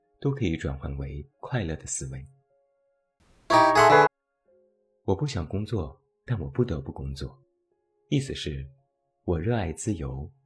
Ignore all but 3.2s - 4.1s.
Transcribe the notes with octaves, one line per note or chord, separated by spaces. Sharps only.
D#4 E4 G4 C#5
A3 G#4 E5 F#5 G#5 C6
D3 G#4 B4 E5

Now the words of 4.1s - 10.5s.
我不想工作，但我不得不工作，意思是。我热爱自由，